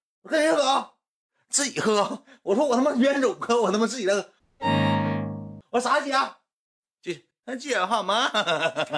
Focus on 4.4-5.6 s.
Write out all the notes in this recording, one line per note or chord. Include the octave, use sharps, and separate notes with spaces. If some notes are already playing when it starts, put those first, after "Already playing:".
G#2 D#3 A#3 C#4 A#5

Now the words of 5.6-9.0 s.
我说啥姐？姐，他姐好吗？